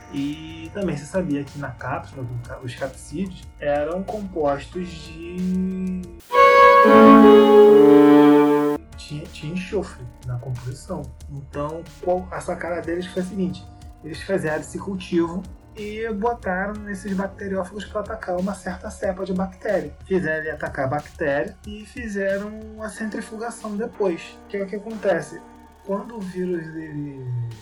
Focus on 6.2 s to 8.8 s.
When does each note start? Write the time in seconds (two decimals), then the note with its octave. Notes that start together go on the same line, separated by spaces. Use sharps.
6.32 B4 C#5
6.84 A3 C#4
7.20 G#4
7.67 D3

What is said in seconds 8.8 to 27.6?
tinha, tinha enxofre na composição. Então, qual, a sacada deles foi a seguinte: eles fizeram esse cultivo e botaram esses bacteriófagos para atacar uma certa cepa de bactéria. Fizeram ele atacar a bactéria e fizeram a centrifugação depois. O que é o que acontece? Quando o vírus ele